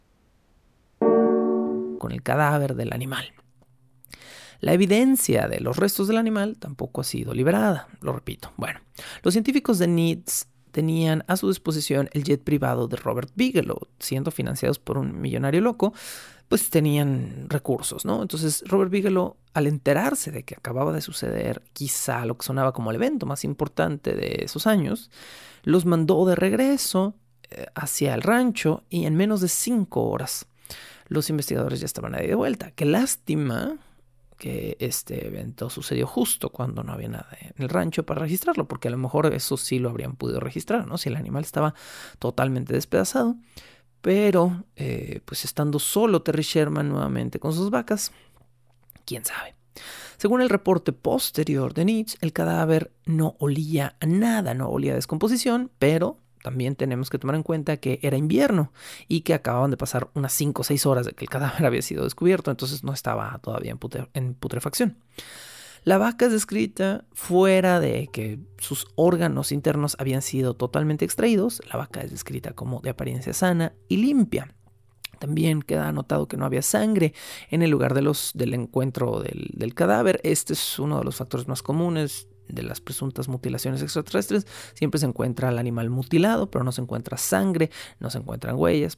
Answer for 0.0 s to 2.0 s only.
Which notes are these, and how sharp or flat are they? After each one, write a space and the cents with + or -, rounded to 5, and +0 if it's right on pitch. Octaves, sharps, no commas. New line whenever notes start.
A#3 -40 D4 +0 F#4 +0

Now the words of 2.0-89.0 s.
con el cadáver del animal. La evidencia de los restos del animal tampoco ha sido liberada, lo repito. Bueno, los científicos de NITS tenían a su disposición el jet privado de Robert Bigelow, siendo financiados por un millonario loco, pues tenían recursos, ¿no? Entonces Robert Bigelow, al enterarse de que acababa de suceder quizá lo que sonaba como el evento más importante de esos años, los mandó de regreso eh, hacia el rancho y en menos de cinco horas los investigadores ya estaban ahí de vuelta. Qué lástima que este evento sucedió justo cuando no había nada en el rancho para registrarlo, porque a lo mejor eso sí lo habrían podido registrar, ¿no? Si el animal estaba totalmente despedazado. Pero, eh, pues estando solo Terry Sherman nuevamente con sus vacas, quién sabe. Según el reporte posterior de Nietzsche, el cadáver no olía a nada, no olía a descomposición, pero también tenemos que tomar en cuenta que era invierno y que acababan de pasar unas 5 o 6 horas de que el cadáver había sido descubierto, entonces no estaba todavía en, putrefacción. La vaca es descrita fuera de que sus órganos internos habían sido totalmente extraídos. La vaca es descrita como de apariencia sana y limpia. También queda anotado que no había sangre en el lugar de los, del encuentro del, del, cadáver. Este es uno de los factores más comunes de las presuntas mutilaciones extraterrestres, siempre se encuentra el animal mutilado, pero no se encuentra sangre, no se encuentran huellas.